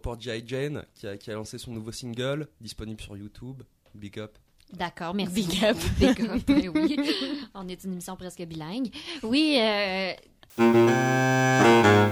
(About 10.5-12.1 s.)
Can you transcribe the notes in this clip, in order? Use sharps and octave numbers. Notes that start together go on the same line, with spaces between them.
A#2
A#2
C3
G#2
A#2
G#2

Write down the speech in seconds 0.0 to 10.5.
pour G.I. Jane qui a, qui a lancé son nouveau single disponible sur YouTube. Big up. D'accord, merci. Big up. Big up, oui. On est une émission presque bilingue. Oui, euh,